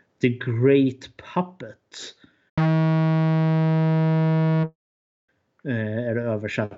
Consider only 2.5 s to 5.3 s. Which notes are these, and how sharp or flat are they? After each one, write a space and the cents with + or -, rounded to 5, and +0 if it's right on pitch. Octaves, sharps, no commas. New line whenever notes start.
D#3 +45